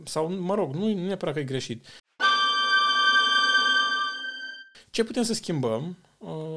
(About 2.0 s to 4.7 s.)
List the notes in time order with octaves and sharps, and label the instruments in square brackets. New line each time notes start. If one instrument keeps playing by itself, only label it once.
[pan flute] D6 [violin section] G6